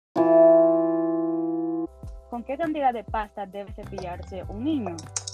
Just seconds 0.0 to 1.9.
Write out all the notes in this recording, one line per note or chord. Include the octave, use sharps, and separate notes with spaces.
E3 F4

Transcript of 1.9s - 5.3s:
con qué cantidad de pasta debe cepillarse un niño.